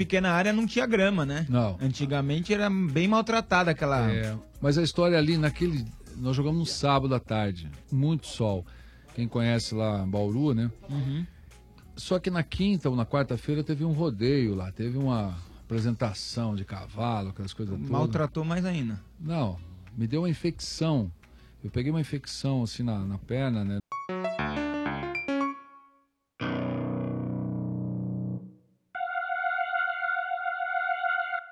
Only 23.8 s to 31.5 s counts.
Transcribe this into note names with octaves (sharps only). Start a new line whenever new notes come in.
C#6
F#3
E5
D2
D4
D4
C#2
F4
D7
C#4
C#6
B1 F#2
F5 F#5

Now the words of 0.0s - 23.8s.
pequena área não tinha grama, né? Não. Antigamente era bem maltratada aquela. É, mas a história ali, naquele. Nós jogamos no sábado à tarde, muito sol. Quem conhece lá Bauru, né? Uhum. Só que na quinta ou na quarta-feira teve um rodeio lá, teve uma apresentação de cavalo, aquelas coisas todas. Maltratou mais ainda. Não, me deu uma infecção. Eu peguei uma infecção assim na, na perna, né?